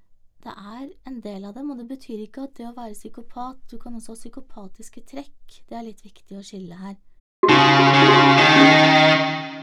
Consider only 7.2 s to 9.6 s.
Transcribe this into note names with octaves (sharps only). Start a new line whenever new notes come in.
F#4
C#3 D#4
F#4
C#3
D#4
F#4
D#3 D#4
C#4
D#4